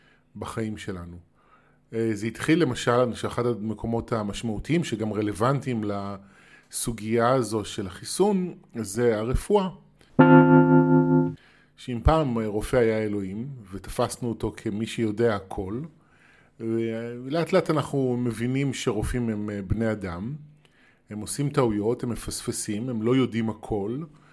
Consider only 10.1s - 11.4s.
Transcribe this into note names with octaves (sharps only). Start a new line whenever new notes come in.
D#3 C4 F4 A5 F6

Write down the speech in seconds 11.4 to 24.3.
שאם פעם רופא היה אלוהים, ותפסנו אותו כמי שיודע הכל, ולאט לאט אנחנו מבינים שרופאים הם אה, בני אדם, הם עושים טעויות, הם מפספסים, הם לא יודעים הכל,